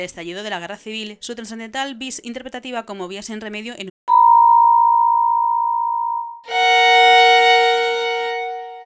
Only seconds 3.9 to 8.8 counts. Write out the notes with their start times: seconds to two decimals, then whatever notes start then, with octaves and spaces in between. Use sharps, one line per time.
4.08 A#5 B5
6.49 A#4 F#5